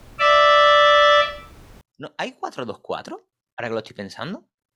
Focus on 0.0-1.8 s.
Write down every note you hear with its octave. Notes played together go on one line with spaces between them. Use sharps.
D5 E5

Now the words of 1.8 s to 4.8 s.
¿No? ¿Hay 424? Ahora que lo estoy pensando.